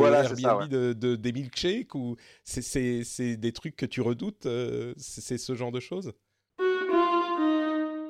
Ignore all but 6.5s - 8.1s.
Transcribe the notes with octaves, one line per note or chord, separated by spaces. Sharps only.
F#4
F4
D#4